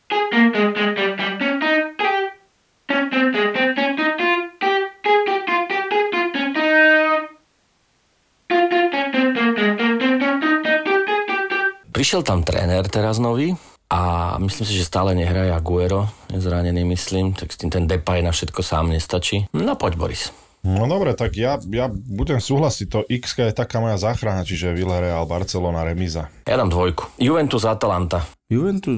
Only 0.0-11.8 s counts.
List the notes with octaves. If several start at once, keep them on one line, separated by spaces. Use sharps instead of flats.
G#4
A#3
G#3
G#3
G3
G3
C#4
D#4
G#4
G4
C#4
C4
G#3
C4
C#4
D#4
F4
G4
G#4
G4
F4
G4
G#4
F4
C#4
D#4
F4
F4
C#4
C4
A#3
G#3
A#3
C4
C#4
D#4
D#4
G4
G#4
G4
G4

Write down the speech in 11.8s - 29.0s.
Prišiel tam tréner teraz nový a myslím si, že stále nehraje Aguero, je zranený myslím, tak s tým ten Depay na všetko sám nestačí. No poď Boris. No dobre, tak ja, ja budem súhlasiť, to X je taká moja záchrana, čiže Villarreal, Barcelona, remíza. Ja dám dvojku. Juventus Atalanta. Juventus